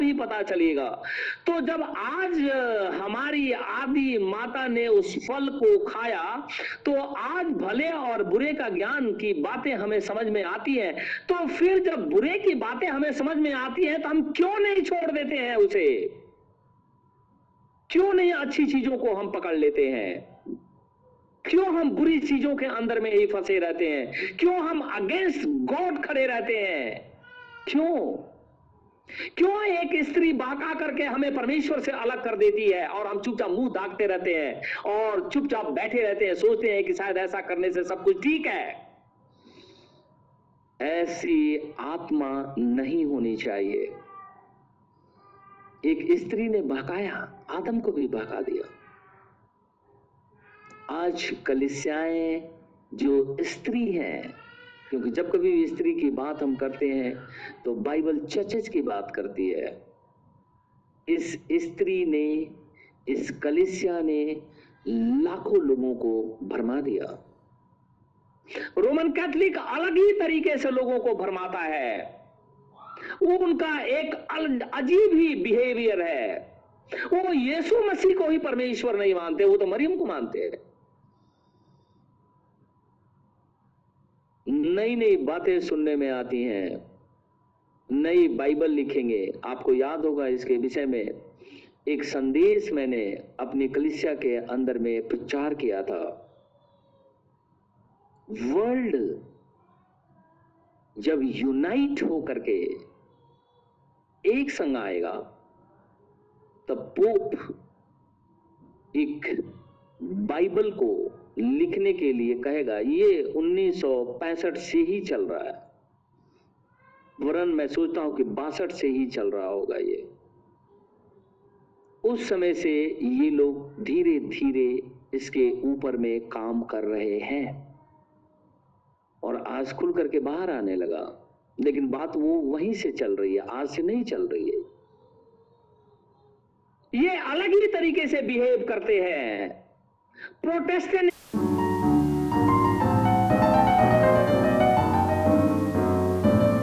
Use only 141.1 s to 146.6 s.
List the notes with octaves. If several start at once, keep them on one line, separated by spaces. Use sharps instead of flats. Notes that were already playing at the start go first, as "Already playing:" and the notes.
G2 F#3 A3
A#5
D2 D3 F#3
A1 G2 F#3 A#3 A#5
C6
A#5
A1 A2 G3 C4 A5
F#5
C2 A#2 A3 C4 D#5
A5
G5
F#5
A#1 A#2 F#3 A3 C4 D#5
D#5
C5
D5
C2 A#2 F#3 C4 D5
D#5
F#5
F#1 F#2 D#3 F#3 A5
G5
D#5
G2 D#3 A3 C4
F#2 F#3 A3 C4
A#1 A2 A3 C4 D5
D5